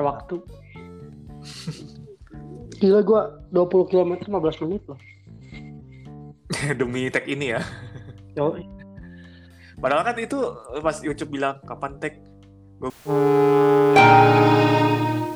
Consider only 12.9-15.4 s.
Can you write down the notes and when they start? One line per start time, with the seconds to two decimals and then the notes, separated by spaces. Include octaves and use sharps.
13.08 D3 G#4
13.96 A#2 D#4 G5